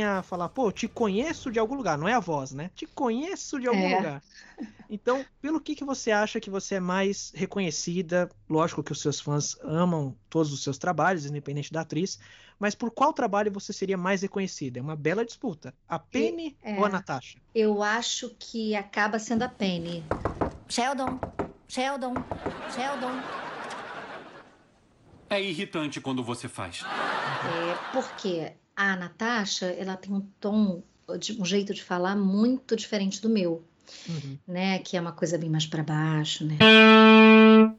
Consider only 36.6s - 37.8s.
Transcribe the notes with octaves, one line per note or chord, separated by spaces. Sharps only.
A3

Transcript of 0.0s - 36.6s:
a falar, pô, te conheço de algum lugar, não é a voz, né? Te conheço de algum é. lugar. Então, pelo que, que você acha que você é mais reconhecida? Lógico que os seus fãs amam todos os seus trabalhos, independente da atriz, mas por qual trabalho você seria mais reconhecida? É uma bela disputa. A Penny é, ou a Natasha? Eu acho que acaba sendo a Penny. Sheldon, Sheldon, Sheldon. É irritante quando você faz. É porque a Natasha, ela tem um tom, um jeito de falar muito diferente do meu uhum. né? Que é uma coisa bem mais para baixo, né?